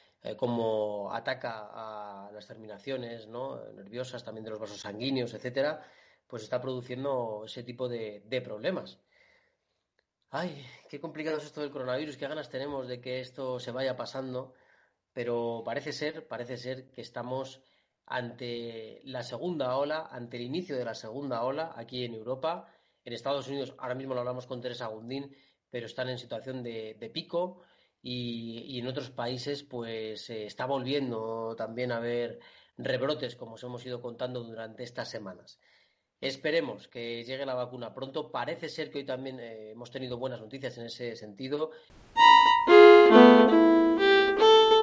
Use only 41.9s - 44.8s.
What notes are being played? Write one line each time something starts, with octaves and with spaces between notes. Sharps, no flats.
A#5 B5
F4 G#4
A3 B3
E4
G4
A4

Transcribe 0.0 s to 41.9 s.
eh, como ataca a las terminaciones ¿no? nerviosas, también de los vasos sanguíneos, etcétera, pues está produciendo ese tipo de, problemas. Ay, qué complicado es esto del coronavirus, qué ganas tenemos de que esto se vaya pasando, pero parece ser, parece ser que estamos ante la segunda ola, ante el inicio de la segunda ola aquí en Europa. En Estados Unidos, ahora mismo lo hablamos con Teresa Gundín, pero están en situación de, pico y, en otros países pues se está volviendo también a haber rebrotes, como os hemos ido contando durante estas semanas. Esperemos que llegue la vacuna pronto. Parece ser que hoy también eh, hemos tenido buenas noticias en ese sentido.